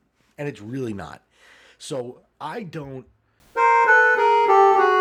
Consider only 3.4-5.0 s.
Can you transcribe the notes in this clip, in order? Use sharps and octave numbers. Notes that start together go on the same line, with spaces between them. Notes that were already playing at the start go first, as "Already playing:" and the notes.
A#4 C5
A4 B4
G#4 A#4
G4 A4
G4
F#4 G#4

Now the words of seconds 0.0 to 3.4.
and it's really not. So I don't